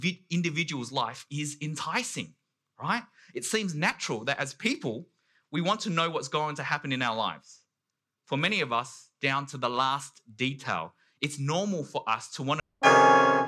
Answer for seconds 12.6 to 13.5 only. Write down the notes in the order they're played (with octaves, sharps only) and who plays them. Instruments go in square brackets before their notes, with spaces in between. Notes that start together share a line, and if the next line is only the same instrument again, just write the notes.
[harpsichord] F2 C3 D#3 [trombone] C#4 [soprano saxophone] G#5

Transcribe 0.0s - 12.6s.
individual's life is enticing right? It seems natural that as people, we want to know what's going to happen in our lives. For many of us, down to the last detail, it's normal for us to want